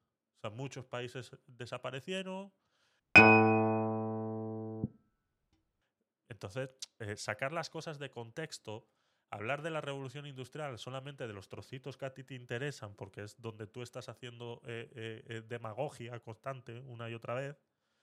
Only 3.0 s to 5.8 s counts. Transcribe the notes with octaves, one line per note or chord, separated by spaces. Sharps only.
A2 F#5 D#7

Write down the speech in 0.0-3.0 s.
muchos países desaparecieron.